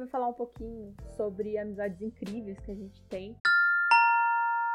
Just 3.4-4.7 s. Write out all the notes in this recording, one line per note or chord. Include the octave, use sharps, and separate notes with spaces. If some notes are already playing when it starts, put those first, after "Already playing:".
F6 A6
A#5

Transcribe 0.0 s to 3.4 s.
vai falar um pouquinho sobre amizades incríveis que a gente tem,